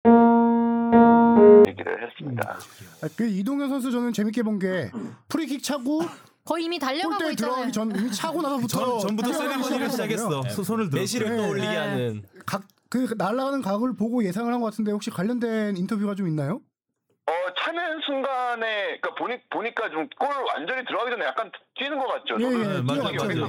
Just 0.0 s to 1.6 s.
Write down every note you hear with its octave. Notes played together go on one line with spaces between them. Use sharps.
A#3
A#3
G#3